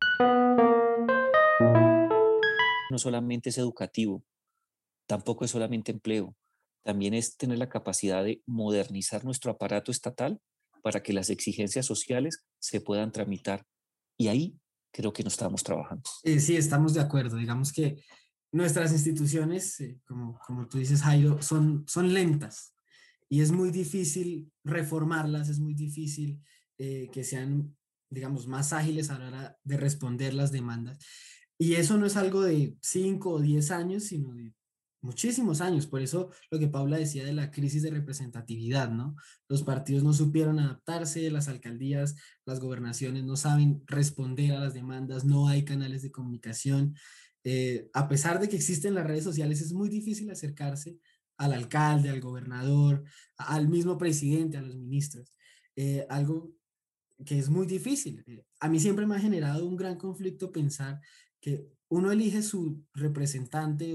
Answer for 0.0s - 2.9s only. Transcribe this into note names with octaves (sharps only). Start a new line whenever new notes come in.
F#6
B3
A#3
C5
D#5
A#2
E4
A4
G#6
B5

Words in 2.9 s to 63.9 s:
no solamente es educativo, tampoco es solamente empleo, también es tener la capacidad de modernizar nuestro aparato estatal para que las exigencias sociales se puedan tramitar. Y ahí creo que no estamos trabajando. Eh, sí, estamos de acuerdo. Digamos que nuestras instituciones, eh, como, como tú dices, Jairo, son, son lentas y es muy difícil reformarlas, es muy difícil eh, que sean, digamos, más ágiles a la hora de responder las demandas. Y eso no es algo de 5 o 10 años, sino de muchísimos años. Por eso lo que Paula decía de la crisis de representatividad, ¿no? Los partidos no supieron adaptarse, las alcaldías, las gobernaciones no saben responder a las demandas, no hay canales de comunicación. Eh, a pesar de que existen las redes sociales, es muy difícil acercarse al alcalde, al gobernador, al mismo presidente, a los ministros. Eh, algo que es muy difícil. Eh, a mí siempre me ha generado un gran conflicto pensar uno elige su representante